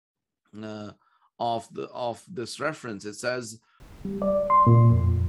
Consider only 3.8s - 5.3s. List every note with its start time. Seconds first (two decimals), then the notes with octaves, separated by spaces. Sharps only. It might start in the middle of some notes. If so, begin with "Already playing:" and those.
4.05 G3
4.22 D5
4.50 C6
4.67 A#2
4.91 F2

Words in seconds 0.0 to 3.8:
uh, of the of this reference it says